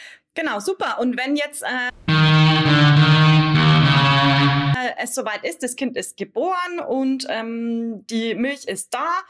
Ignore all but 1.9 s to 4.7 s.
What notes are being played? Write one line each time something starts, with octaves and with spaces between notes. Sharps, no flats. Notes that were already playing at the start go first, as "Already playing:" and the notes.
D#3
D3
D#3
D#2
C#3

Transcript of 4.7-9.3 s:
es soweit ist, das Kind ist geboren und ähm, die Milch ist da,